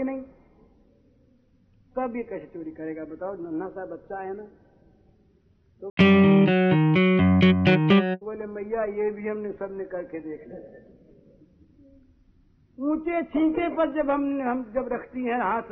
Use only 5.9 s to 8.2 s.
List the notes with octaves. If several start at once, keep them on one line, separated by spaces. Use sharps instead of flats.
F#2 G3
D#3
F#3
D#3
F#3
F#2
F#2 F#3
D#3 F#3
F#3 G3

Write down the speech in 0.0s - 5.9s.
नहीं। तब ये कैसे चोरी करेगा, बताओ, नन्हा सा बच्चा है ना। तो